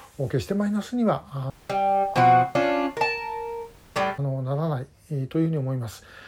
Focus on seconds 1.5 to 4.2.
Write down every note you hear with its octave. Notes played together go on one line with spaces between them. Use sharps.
G3
B2 F3 C4 F#4
C#4 D4 F4
A#4 A5
A2 G3 D4